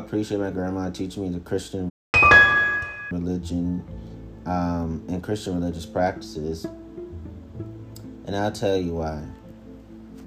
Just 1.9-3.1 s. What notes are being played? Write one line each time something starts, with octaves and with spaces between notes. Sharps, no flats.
D#7
D6
G#6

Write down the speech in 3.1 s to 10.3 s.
religion um, and Christian religious practices. And I'll tell you why